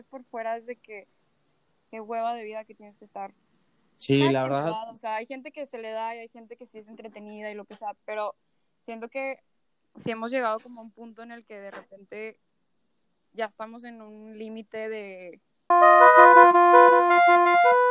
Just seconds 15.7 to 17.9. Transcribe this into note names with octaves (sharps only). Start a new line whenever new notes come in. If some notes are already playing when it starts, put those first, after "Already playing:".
Already playing: F4
D#5
B4
F4
F4
F4
B4
F4
F5
F4
F5
B4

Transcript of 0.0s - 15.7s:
por fuera es de que qué hueva de vida que tienes que estar. Sí, Cada la verdad, da, O sea, hay gente que se le da y hay gente que sí es entretenida y lo que sea, pero siento que sí hemos llegado como a un punto en el que de repente ya estamos en un límite de